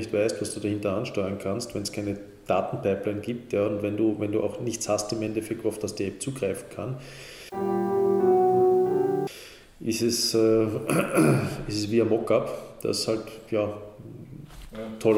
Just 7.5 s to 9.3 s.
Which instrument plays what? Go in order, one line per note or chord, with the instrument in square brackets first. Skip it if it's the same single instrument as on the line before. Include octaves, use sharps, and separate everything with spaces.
[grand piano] A#2 G3 G4
A#2 G3
B2 F#3 F#4
B2 F#3
D3 F#3 G4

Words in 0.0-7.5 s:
nicht weißt, was du dahinter ansteuern kannst, wenn es keine Datenpipeline gibt ja, und wenn du, wenn du auch nichts hast im Endeffekt, auf das die App zugreifen kann,